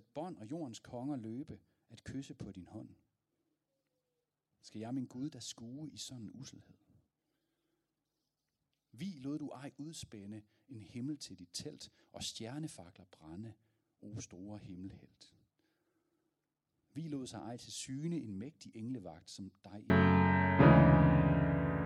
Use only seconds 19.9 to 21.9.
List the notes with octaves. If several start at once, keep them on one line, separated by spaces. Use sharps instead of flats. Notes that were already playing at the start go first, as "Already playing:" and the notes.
Already playing: F#2 C#3 F#3 A3
D2 C#3 E3 G#3